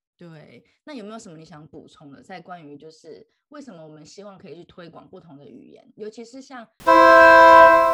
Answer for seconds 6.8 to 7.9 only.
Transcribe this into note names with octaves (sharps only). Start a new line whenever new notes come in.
E4 C5